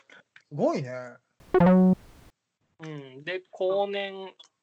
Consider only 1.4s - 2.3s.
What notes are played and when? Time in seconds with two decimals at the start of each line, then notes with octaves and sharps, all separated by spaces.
1.54 F#4
1.60 F3
1.66 F#3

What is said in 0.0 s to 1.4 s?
すごいね。